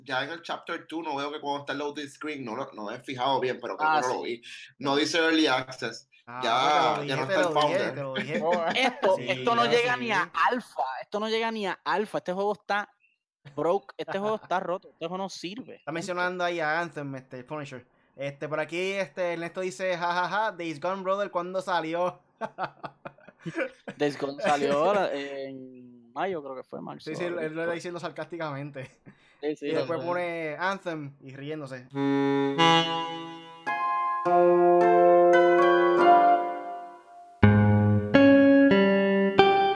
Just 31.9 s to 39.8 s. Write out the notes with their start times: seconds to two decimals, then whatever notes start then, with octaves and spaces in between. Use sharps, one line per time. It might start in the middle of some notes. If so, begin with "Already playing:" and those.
31.94 C#3
32.57 E3
33.67 G#5 C6
34.25 F3
34.81 A4 C5
35.33 B4
35.58 C#5 G5
35.97 G3 D4 F4 F5
37.43 G#2
38.15 C#4
38.71 G3
39.39 G4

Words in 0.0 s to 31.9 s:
Ya en el Chapter 2 no veo que cuando está el loading screen, no, lo- no me he fijado bien, pero creo Ah, que no lo vi. No dice Early Access. Ah, Ya- ya no está el founder. dije. Oh, Esto, Sí, esto no llega sí. ni a alfa. Esto no llega ni a alfa. Este juego está broke. Este juego está roto. Este juego no sirve. Está mencionando ahí a Anthem, este, Punisher. Este, por aquí, este, Ernesto dice, jajaja, Days Gone Brother, ¿cuándo salió? Days Gone salió en mayo, creo que fue marzo. Sí, sí, él lo está diciendo sarcásticamente. Sí, sí, Y después pone Anthem y riéndose.